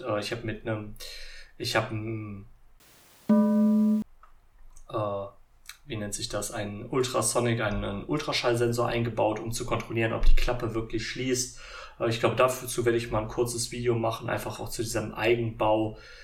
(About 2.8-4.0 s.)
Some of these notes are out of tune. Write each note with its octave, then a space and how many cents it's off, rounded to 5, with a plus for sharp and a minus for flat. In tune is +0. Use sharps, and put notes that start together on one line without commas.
A3 -45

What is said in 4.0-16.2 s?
äh, wie nennt sich das, einen Ultrasonic, einen Ultraschallsensor eingebaut, um zu kontrollieren, ob die Klappe wirklich schließt. Äh, ich glaube, dazu werde ich mal ein kurzes Video machen, einfach auch zu diesem Eigenbau,